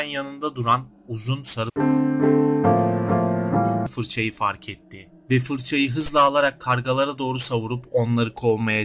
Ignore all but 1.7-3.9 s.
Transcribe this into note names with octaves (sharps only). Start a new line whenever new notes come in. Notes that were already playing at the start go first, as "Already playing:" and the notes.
D3 A3 C4
D3 A3 C4
A2 F3 A#3 F4
A2 F3 A#3 F4
A2 E3 G3 A#3 F4